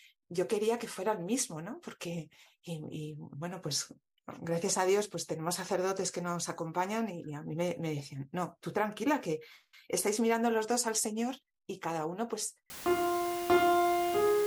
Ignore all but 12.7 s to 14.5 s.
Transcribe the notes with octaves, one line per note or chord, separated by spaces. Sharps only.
F4
F4
G#4